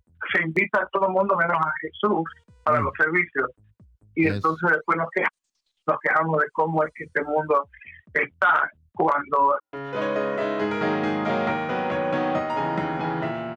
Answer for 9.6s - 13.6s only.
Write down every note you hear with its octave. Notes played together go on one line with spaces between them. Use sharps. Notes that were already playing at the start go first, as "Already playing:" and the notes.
C#3
G#3 D#4 B4
C#5
C#3 D#5
G#3 D#4 E5
G#2 G#4
A#4
D#3 F#3 A#3 D#4 G#4
A#4
G#2 G#4
D#3 F#3 A#3 D#4 A#4
D#2 A#4
D#3 F#3 B3 B4
D#2 C#5
D#3 F#3 B3 C#5
D#2 D#5
A#5
C#3 E3 G#5
D#2 A#5
C#3 E3 G#5
A#2 E5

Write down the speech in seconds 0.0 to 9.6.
se invita a todo el mundo menos a Jesús para Mm. los servicios. Y Yes. entonces después nos quejamos, nos quejamos de cómo es que este mundo está cuando